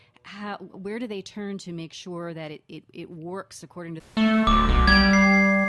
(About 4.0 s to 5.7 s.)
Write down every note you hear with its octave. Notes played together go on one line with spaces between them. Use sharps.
A3
D1 D6
B1
G3 G#6
C7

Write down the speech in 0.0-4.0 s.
how, where do they turn to make sure that it, it, it works according to